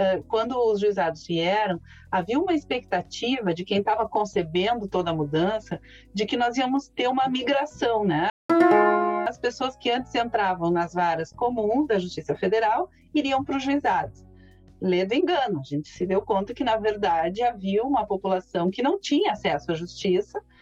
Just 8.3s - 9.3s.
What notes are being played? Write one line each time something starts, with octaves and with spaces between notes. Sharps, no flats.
E4
F4
G#3